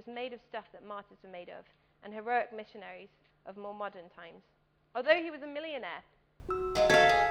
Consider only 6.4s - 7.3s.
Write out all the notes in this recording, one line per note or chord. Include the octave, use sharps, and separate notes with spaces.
F#4 E6
F#3 G#3 F4
F2 F#3 D#4 A4 F5 G#6 B6
G#4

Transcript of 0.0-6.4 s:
was made of stuff that martyrs were made of, and heroic missionaries of more modern times. Although he was a millionaire,